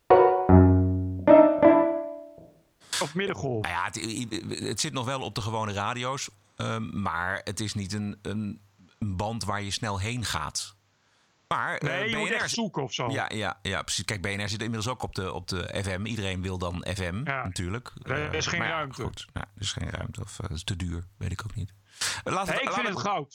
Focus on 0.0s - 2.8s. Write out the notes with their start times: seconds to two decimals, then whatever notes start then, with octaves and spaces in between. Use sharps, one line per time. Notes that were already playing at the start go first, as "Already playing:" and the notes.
0.10 F#4 A#4 B4 C#5 F#5
0.49 F#2
1.28 D4 D#4 E5
1.63 D4 E4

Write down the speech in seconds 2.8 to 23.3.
Of middengolf. Nou ja, het, het zit nog wel op de gewone radio's. ehm, maar het is niet een, een, een band waar je snel heen gaat. Maar eh, Nee, je moet echt zoeken of zo. Ja, ja, ja, precies. Kijk, BNR zit inmiddels ook op de, op de FM. Iedereen wil dan FM, natuurlijk. Er is Eh, geen maar ja, ruimte. Goed, nou, er is geen ruimte of eh, het is te duur, weet ik ook niet. Eh, Laten Nee, ik vind het goud.